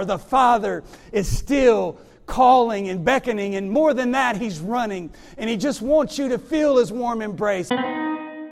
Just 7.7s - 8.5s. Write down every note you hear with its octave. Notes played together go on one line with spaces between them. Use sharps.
B3
C4
D#4